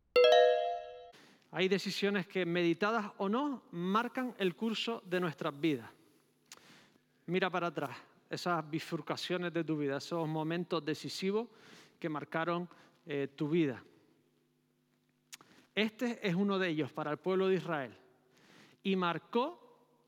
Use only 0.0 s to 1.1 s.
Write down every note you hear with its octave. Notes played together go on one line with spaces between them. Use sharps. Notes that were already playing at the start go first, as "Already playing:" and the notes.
B4
D#5
F5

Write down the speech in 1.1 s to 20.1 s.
Hay decisiones que, meditadas o no, marcan el curso de nuestras vidas. Mira para atrás, esas bifurcaciones de tu vida, esos momentos decisivos que marcaron eh, tu vida. Este es uno de ellos para el pueblo de Israel. Y marcó